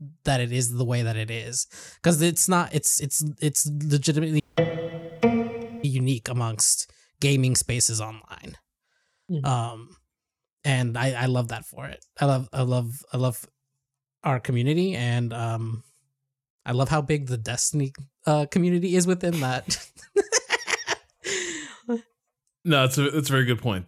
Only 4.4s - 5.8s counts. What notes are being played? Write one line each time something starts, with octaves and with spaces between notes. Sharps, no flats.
E3
A#3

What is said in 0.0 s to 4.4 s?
that it is the way that it is because it's not it's it's it's legitimately